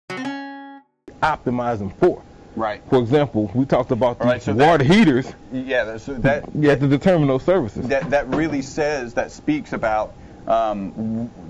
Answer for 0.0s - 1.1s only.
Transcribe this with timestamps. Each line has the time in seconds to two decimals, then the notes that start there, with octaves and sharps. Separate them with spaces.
0.10 F#3
0.17 C4
0.25 C#4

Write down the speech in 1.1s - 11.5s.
optimizing for. Right. For example, we talked about the right, so that- water heaters. Yeah. that's- So that You have to determine those services. that that really says that speaks about um,